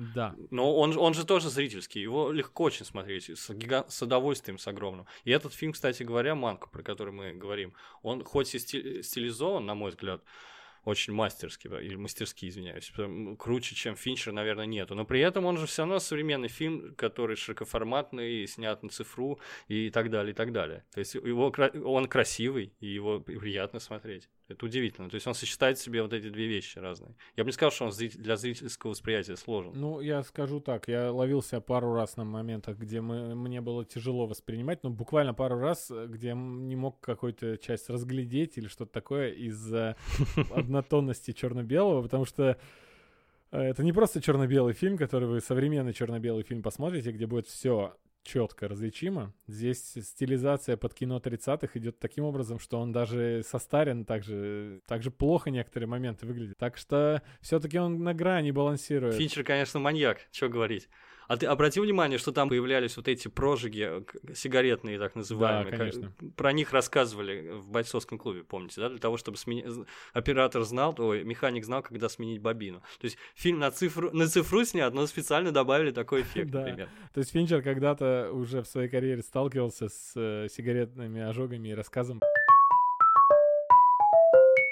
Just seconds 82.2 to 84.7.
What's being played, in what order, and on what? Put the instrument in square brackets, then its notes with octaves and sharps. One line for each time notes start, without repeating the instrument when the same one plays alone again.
[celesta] D5
A6
C#6
B5
E6
C#6
D5
B5
G#5
E5
C5
C#7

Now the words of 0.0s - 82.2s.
Да. Но он, же- он же тоже зрительский, его легко очень смотреть, с, гига- с удовольствием, с огромным. И этот фильм, кстати говоря, «Манка», про который мы говорим, он хоть и стили- стилизован, на мой взгляд, очень мастерски, или мастерски, извиняюсь, круче, чем Финчер, наверное, нету. Но при этом он же все равно современный фильм, который широкоформатный, снят на цифру и так далее, и так далее. То есть его, он красивый, и его приятно смотреть. Это удивительно. То есть он сочетает в себе вот эти две вещи разные. Я бы не сказал, что он для зрительского восприятия сложен. Ну, я скажу так, я ловился пару раз на моментах, где мы, мне было тяжело воспринимать, ну, буквально пару раз, где не мог какую-то часть разглядеть или что-то такое из-за однотонности черно-белого, потому что э, это не просто черно-белый фильм, который вы современный черно-белый фильм посмотрите, где будет все четко различимо. Здесь стилизация под кино 30-х идет таким образом, что он даже состарен так же, так же плохо некоторые моменты выглядит. Так что все-таки он на грани балансирует. Финчер, конечно, маньяк, что говорить. А ты обратил внимание, что там появлялись вот эти прожиги э, сигаретные, так называемые? Да, Как- конечно. Про них рассказывали в бойцовском клубе, помните, да? Для того, чтобы смени- оператор знал, ой, механик знал, когда сменить бобину. То есть фильм на цифру, на цифру снят, но специально добавили такой эффект, Да. например. То есть Финчер когда-то уже в своей карьере сталкивался с э, сигаретными ожогами и рассказом